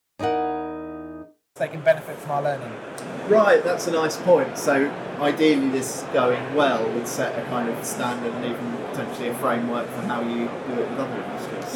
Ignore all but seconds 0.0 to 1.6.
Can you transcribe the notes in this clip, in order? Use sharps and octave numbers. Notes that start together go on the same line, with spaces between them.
E2 D#4 E4 A#4 F#5